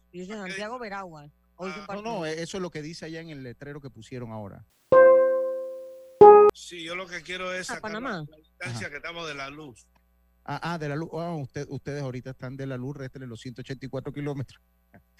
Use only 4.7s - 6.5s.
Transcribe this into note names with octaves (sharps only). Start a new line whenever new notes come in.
C5
G#4